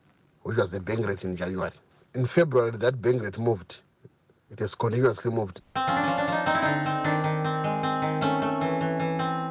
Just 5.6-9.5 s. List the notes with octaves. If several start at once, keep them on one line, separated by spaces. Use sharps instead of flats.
C4
F3 C#4
D4
F3 C#4
D4
F3 D#4
C4 D#4
E4
D3 D#4
C4
D#3 D4
D#3
C4
G#3
C4
D#3
A3 C#4
A3
E3
E3
E3
C4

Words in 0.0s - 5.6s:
which was the bank rate in January. In February, that bank rate moved. It has continuously moved.